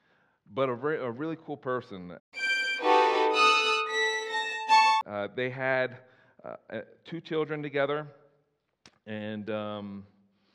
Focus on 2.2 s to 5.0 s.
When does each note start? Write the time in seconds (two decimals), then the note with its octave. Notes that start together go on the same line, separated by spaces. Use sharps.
2.37 G6 D7
2.83 D#4 F#4 G4 A4 B4
3.33 A4 D#6 E6 F#6
3.89 A4 B6
4.32 A5 A#6
4.69 A5 C#6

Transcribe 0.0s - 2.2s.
but a, very, a really cool person.